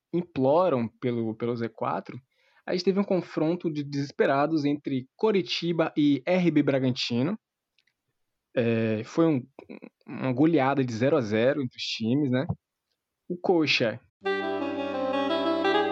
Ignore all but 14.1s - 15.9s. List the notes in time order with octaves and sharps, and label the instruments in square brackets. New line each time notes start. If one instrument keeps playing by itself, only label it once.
[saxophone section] G2 G3 G4
E4
C#4
C#4
C4
C#4
E4
E4
G4
G#4